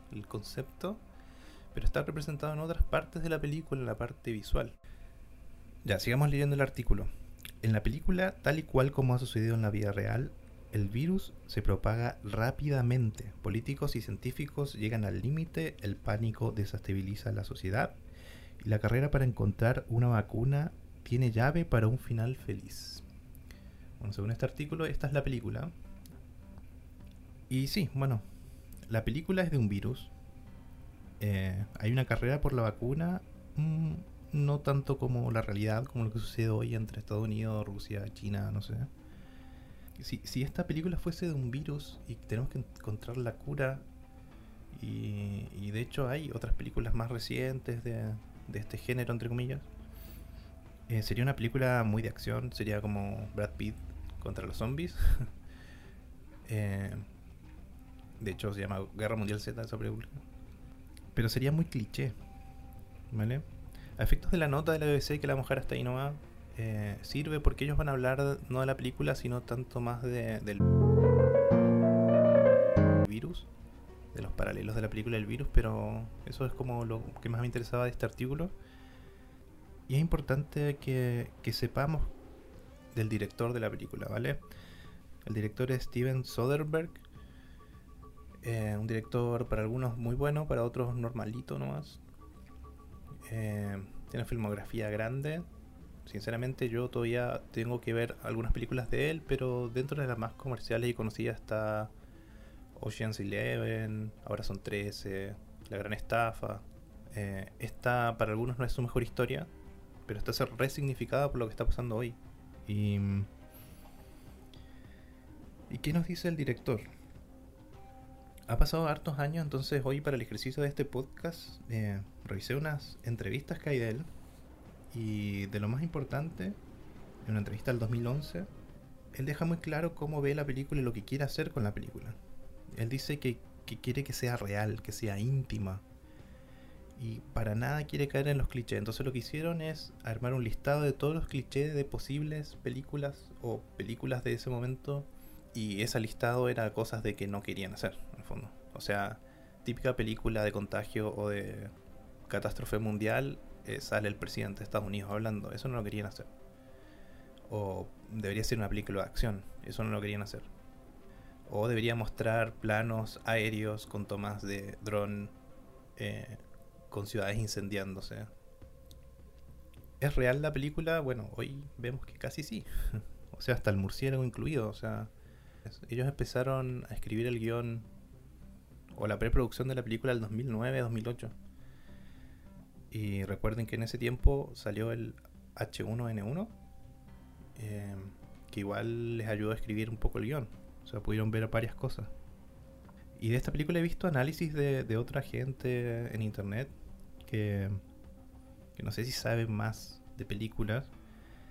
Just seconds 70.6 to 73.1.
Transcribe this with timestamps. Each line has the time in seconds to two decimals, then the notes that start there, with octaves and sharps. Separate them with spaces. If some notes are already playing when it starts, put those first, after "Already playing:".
Already playing: F2 C3 F3 A3 A4
70.81 G#4
70.87 A4
70.97 A#4
71.04 B4
71.18 C5
71.34 C#5
71.51 A#2 F3 A#3
71.82 E5
72.08 D5
72.14 D#5
72.24 D5
72.35 C#5
72.45 C5
72.76 F#2 D#3 G#3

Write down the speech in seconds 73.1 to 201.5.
virus, de los paralelos de la película del virus, pero eso es como lo que más me interesaba de este artículo. Y es importante que, sepamos del director de la película, ¿vale? El director es Steven Soderbergh, eh, un director para algunos muy bueno, para otros normalito nomás. Eh, tiene filmografía grande, Sinceramente yo todavía tengo que ver algunas películas de él, pero dentro de las más comerciales y conocidas está Ocean's Eleven, ahora son 13, La Gran Estafa. Eh, esta para algunos no es su mejor historia, pero está resignificada por lo que está pasando hoy. Y, ¿Y qué nos dice el director? Ha pasado hartos años, entonces hoy para el ejercicio de este podcast eh, revisé unas entrevistas que hay de él y de lo más importante, en una entrevista del 2011, él deja muy claro cómo ve la película y lo que quiere hacer con la película. Él dice que, quiere que sea real, que sea íntima. Y para nada quiere caer en los clichés. Entonces lo que hicieron es armar un listado de todos los clichés de posibles películas o películas de ese momento. Y ese listado era cosas de que no querían hacer, en el fondo. O sea, típica película de contagio o de catástrofe mundial eh, sale el presidente de Estados Unidos hablando. Eso no lo querían hacer. O debería ser una película de acción. Eso no lo querían hacer. O debería mostrar planos aéreos con tomas de dron eh, con ciudades incendiándose. ¿Es real la película? Bueno, hoy vemos que casi sí. o sea, hasta el murciélago incluido. O sea, ellos empezaron a escribir el guion o la preproducción de la película el 2009-2008. Y recuerden que en ese tiempo salió el H1N1, eh, que igual les ayudó a escribir un poco el guion. O sea, pudieron ver varias cosas. Y de esta película he visto análisis de, otra gente en internet que, que no sé si saben más de películas,